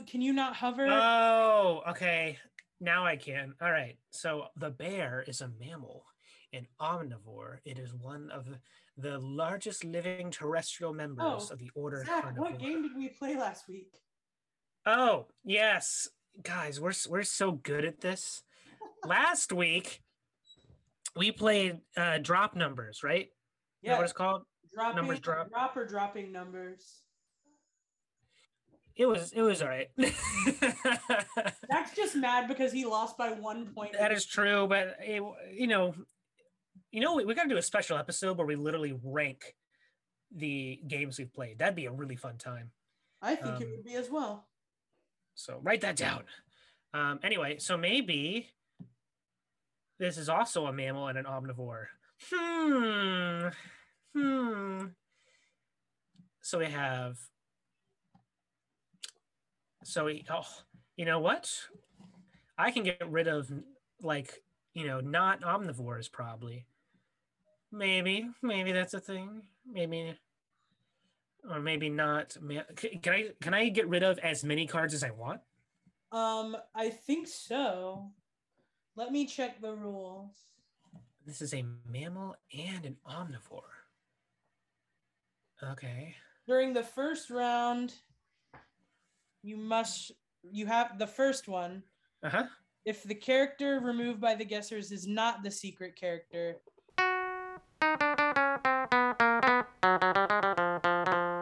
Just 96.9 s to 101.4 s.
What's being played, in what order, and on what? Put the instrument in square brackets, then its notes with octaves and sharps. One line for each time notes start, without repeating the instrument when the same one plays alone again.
[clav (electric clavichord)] F#4
D#4
D4
D4
C#4
C4
B3
A#3
C4
B3
F#3
F#3
G3
G#3
G3
F3
F3
F#3
F3